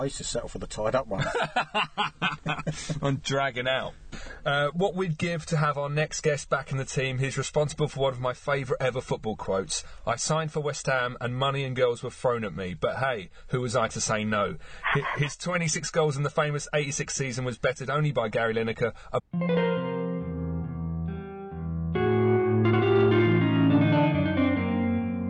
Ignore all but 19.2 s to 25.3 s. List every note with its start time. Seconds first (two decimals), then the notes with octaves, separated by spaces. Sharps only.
19.33 F3
19.41 C5
19.49 B4
19.57 A#4 C5
19.77 C3
20.21 E2
20.64 E2
21.08 G3
21.51 E2
21.95 A2 F#4 G#4
22.39 A2
22.65 F4
22.73 F#4
22.82 A2 F4 G4
23.11 D#4 F4
23.26 E3
23.41 C#4 D#4
23.70 D3 D4
23.81 D#4
23.92 D4
24.03 D#4
24.13 F#2 D4
24.26 D#4
24.37 C4 D4
24.56 F#2 A#3 C4
25.01 F#2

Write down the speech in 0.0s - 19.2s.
I used to settle for the tied up one. on dragging out. Uh, what we'd give to have our next guest back in the team. He's responsible for one of my favourite ever football quotes. I signed for West Ham and money and girls were thrown at me, but hey, who was I to say no? His 26 goals in the famous 86 season was bettered only by Gary Lineker, a